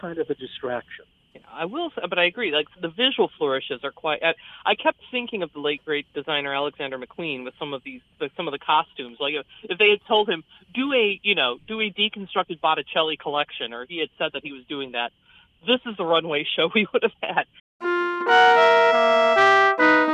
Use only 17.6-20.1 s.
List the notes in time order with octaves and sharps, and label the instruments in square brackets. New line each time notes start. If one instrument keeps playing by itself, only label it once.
[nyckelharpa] F4
[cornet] A#4 [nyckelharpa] F#5
[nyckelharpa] E5
[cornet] A#3
G4
[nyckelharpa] D#4 [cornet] B4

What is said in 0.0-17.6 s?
kind of a distraction. I will, but I agree. Like the visual flourishes are quite. I, kept thinking of the late great designer Alexander McQueen with some of these, like, some of the costumes. Like if, if they had told him do a, you know, do a deconstructed Botticelli collection, or he had said that he was doing that, this is the runway show we would have had.